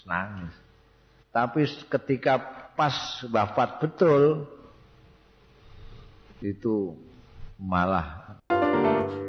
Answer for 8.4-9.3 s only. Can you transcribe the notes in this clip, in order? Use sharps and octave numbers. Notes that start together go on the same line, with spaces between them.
G2 F4 F5
D4 D5
D3 G3 A#3 A#4
A3 A4
G2